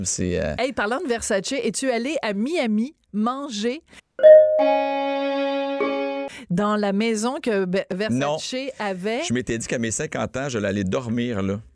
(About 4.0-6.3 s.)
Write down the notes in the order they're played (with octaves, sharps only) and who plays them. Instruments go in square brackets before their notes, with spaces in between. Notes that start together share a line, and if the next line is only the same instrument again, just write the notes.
[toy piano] C5 D#5
[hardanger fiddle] C#4 [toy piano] G#5
[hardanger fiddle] C#4 [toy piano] G#4